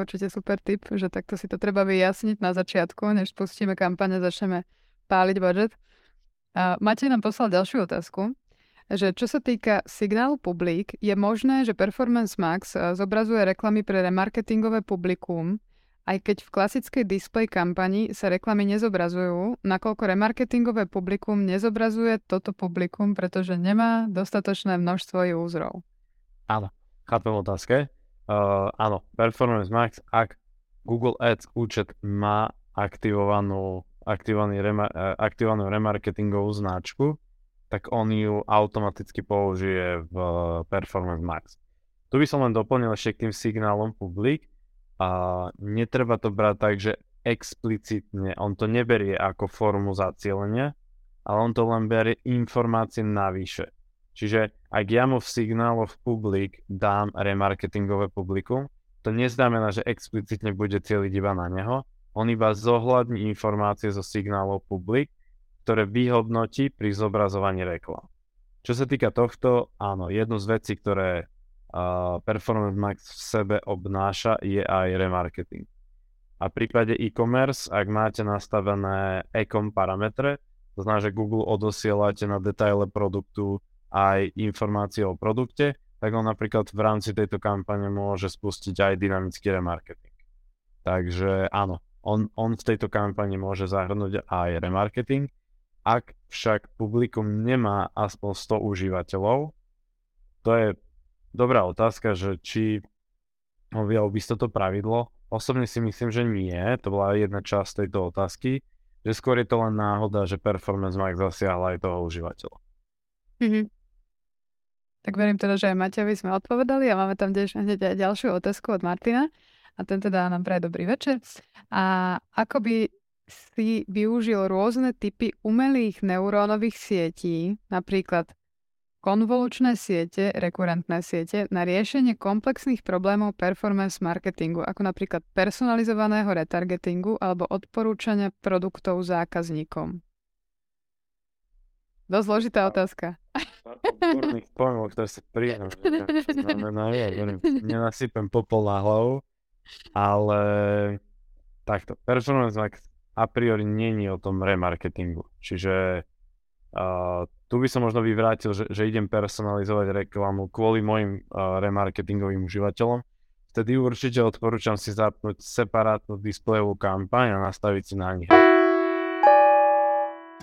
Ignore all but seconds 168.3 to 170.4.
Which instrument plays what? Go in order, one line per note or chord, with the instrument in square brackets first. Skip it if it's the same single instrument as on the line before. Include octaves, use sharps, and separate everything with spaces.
[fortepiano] E4 F#4
[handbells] D5 G#5